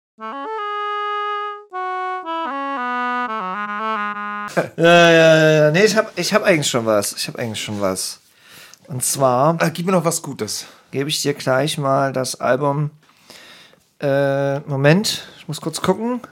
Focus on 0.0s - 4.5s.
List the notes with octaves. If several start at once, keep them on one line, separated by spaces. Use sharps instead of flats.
A3
C#4
A4
G#4
F#4
E4
B3
C#4
B3
A3
F#3
G#3
G#3
A3
G#3
G#3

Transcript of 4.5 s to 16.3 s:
Ja, ja, ja, ja. Nee, ich hab, ich hab eigentlich schon was. Ich hab eigentlich schon was. Und zwar Ah, gib mir noch was Gutes. gebe ich dir gleich mal das Album. Äh, Moment, ich muss kurz gucken.